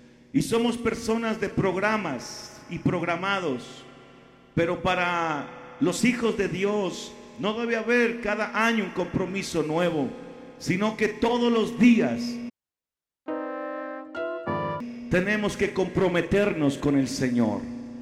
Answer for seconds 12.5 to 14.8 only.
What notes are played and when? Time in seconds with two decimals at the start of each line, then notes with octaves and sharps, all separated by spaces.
13.28 C4 D#4 B4 D5 D#5
14.15 F4 B4 E5 F6
14.47 F2 G#2 D#3 D5 B5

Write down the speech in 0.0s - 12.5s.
y somos personas de programas y programados, pero para los hijos de Dios no debe haber cada año un compromiso nuevo, sino que todos los días